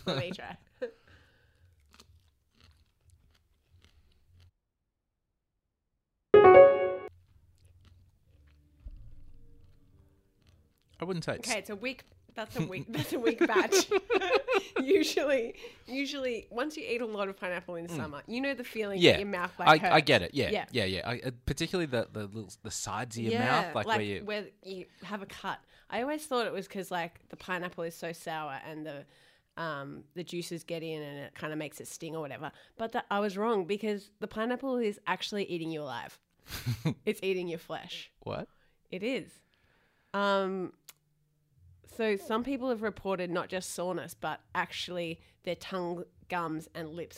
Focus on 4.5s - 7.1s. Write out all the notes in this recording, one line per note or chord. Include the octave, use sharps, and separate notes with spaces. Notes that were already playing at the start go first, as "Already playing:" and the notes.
G#4
F#4
C#5